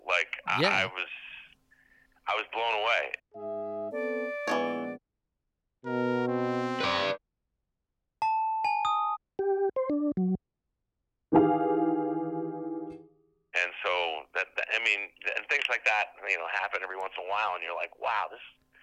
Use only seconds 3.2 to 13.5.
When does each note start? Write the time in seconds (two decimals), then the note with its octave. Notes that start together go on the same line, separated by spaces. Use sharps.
3.35 G#2 G#4 E5
3.92 B3 C4 A4 D5
4.47 A#1 E3 G#3 A3 B3 C#5
5.86 B2 A#4
6.28 C4
6.81 B4 D5
8.22 A5
8.64 G#5
8.85 D#6
9.39 G4
9.76 C5
9.90 D4
10.17 F#3
11.32 D#3 E3 G4 G#4 F5